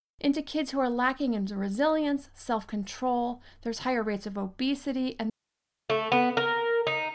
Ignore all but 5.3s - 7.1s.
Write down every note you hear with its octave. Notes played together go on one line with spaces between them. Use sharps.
A3
B3
A#4
D#4